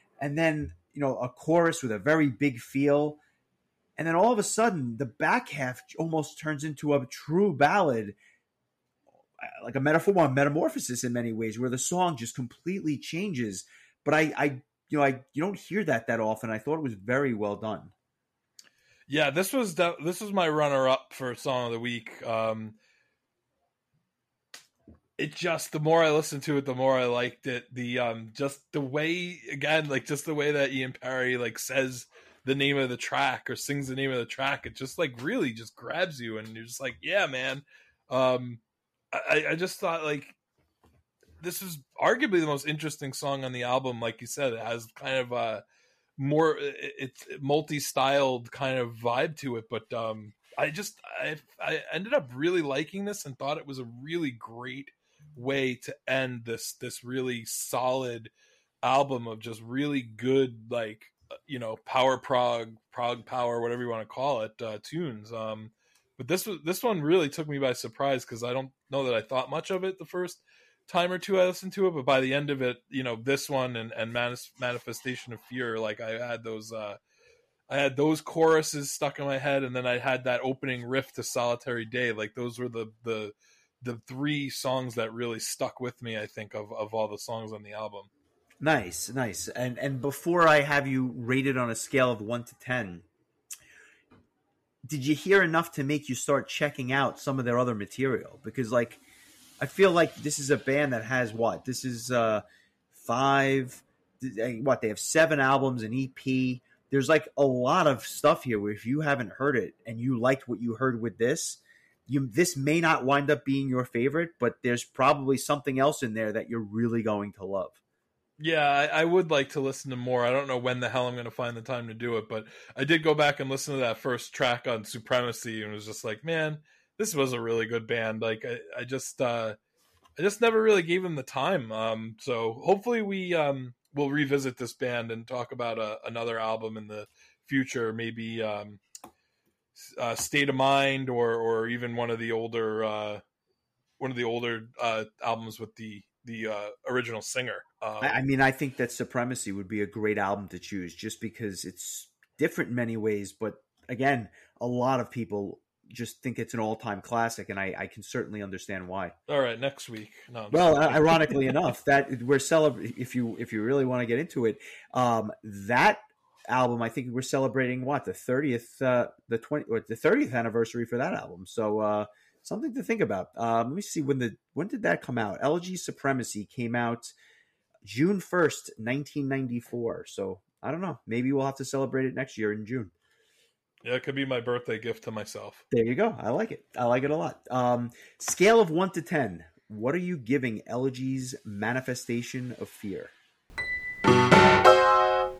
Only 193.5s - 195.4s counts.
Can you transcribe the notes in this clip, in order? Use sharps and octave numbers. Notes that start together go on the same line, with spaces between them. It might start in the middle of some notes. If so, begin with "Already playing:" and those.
B6
G2 B2
F#1 C#2 G2 F#3 A5 C#7
F#4 C5 D#5 G#5 C6 E6